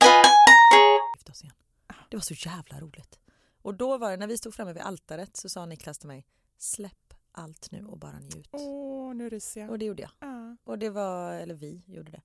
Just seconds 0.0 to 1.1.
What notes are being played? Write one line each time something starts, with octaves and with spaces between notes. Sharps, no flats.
F4 B4 D#5 G#5
G#5
A#5
G#4 C#5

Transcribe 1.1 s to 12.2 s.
gifta oss igen. Det var så jävla roligt. Och då var det, när vi stod framme vid altaret så sa Niklas till mig, släpp allt nu och bara njut. Åh, nu ryser jag. Och det gjorde jag. Ja, Och det var, eller vi gjorde det.